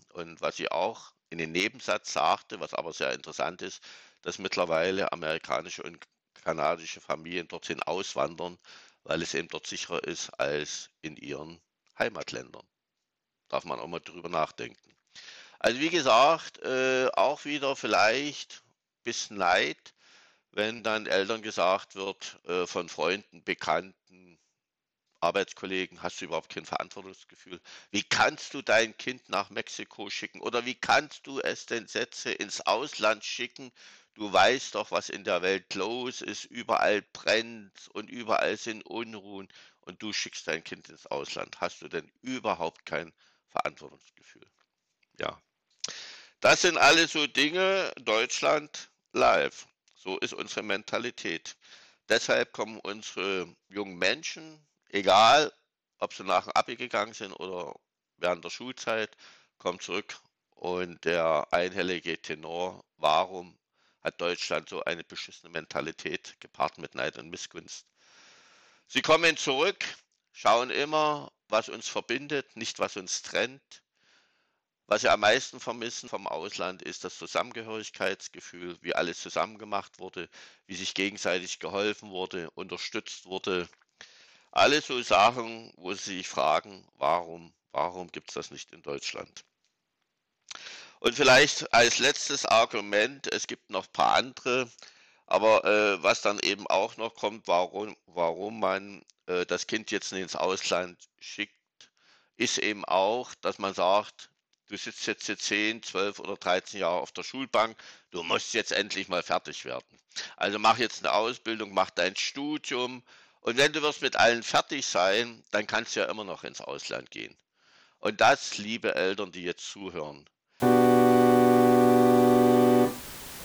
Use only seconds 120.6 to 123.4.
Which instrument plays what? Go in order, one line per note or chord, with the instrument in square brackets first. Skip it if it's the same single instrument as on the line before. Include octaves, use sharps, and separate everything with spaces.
[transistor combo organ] B2 B3 D4 F#4 G4